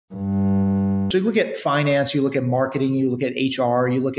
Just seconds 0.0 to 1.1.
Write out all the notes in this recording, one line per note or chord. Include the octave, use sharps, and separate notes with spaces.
G2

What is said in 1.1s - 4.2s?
So you look at finance, you look at marketing, you look at HR, you look